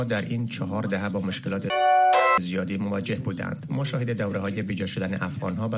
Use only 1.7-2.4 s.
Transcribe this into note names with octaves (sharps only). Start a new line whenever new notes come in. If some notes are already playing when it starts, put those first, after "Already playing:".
Already playing: F#4 D5 F#5
C5 E5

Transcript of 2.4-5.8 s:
زیادی مواجه بودند. ما شاهد دوره های بیجا شدن افغانها به